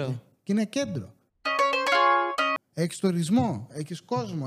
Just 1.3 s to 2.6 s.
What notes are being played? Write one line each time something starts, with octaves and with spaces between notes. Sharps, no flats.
C#4 D#5
C#5
C5
C#5
F4 G#4
C#4 D#5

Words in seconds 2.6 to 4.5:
Έχεις τουρισμό, έχεις κόσμο.